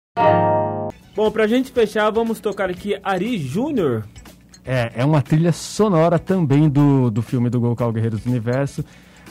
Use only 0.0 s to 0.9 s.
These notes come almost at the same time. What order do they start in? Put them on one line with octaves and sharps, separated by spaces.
A#3 G#2 D#3 F3